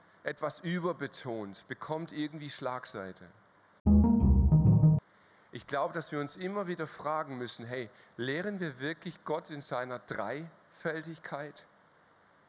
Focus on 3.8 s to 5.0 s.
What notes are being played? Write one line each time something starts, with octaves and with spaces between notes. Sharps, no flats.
D#2 G#3
A#3
D#1 C2 C#3 G3
D#3
A2 D#3 F#3
D#3